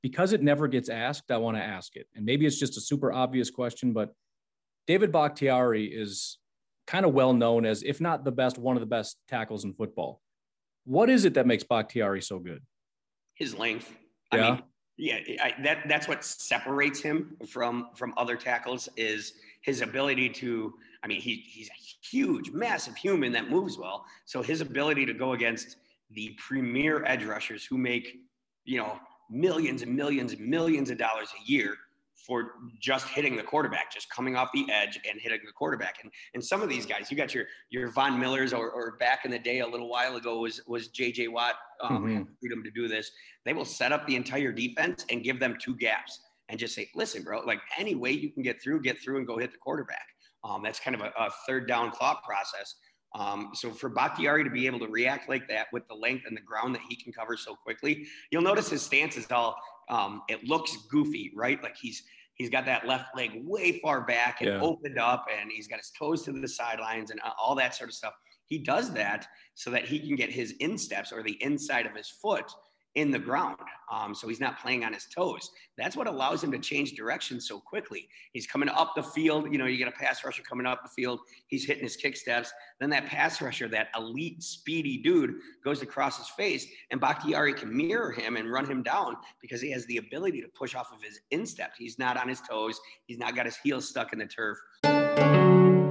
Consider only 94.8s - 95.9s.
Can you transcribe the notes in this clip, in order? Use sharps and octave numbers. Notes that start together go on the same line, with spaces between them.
D4 D5 A5
D3 C#4
F#3